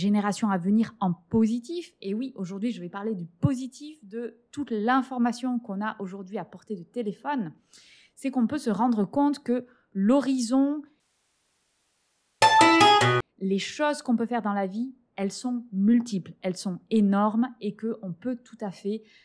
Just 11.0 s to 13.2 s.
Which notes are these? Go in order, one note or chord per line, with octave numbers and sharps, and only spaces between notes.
A5
E4
G#4
B2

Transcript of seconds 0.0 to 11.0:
générations à venir en positif. Et oui, aujourd'hui, je vais parler du positif de toute l'information qu'on a aujourd'hui à portée de téléphone. C'est qu'on peut se rendre compte que l'horizon,